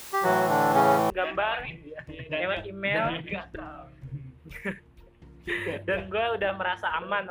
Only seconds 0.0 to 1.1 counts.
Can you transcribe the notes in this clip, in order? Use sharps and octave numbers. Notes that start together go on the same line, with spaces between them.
G4
A2 E3 F#3 F#4
D3 D4
C#3 C#4